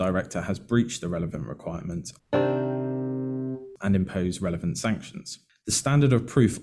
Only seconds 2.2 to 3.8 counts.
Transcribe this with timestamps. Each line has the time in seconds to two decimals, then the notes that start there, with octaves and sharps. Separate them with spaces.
2.33 C3 D#3 C4 D4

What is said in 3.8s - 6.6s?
and impose relevant sanctions. The standard of proof